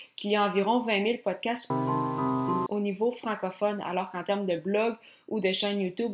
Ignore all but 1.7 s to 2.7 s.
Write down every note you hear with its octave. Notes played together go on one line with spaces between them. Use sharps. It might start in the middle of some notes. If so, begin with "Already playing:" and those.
Already playing: C3 D#3 G5 B5
D#3 A5 C6
C3 B5 D#6
F#3 A5 C6